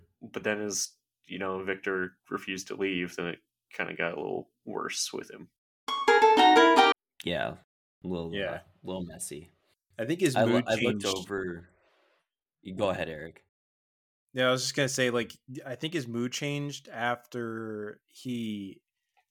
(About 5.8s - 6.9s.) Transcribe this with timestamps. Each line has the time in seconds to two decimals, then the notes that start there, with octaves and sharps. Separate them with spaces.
5.88 C#6
6.08 G#4 A#4
6.22 A4
6.37 D#4 F#4 A#5
6.56 E4 A#4
6.76 D#4 G4 A#4 G5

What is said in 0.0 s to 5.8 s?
But then as you know Victor refused to leave, then it kind of got a little worse with him.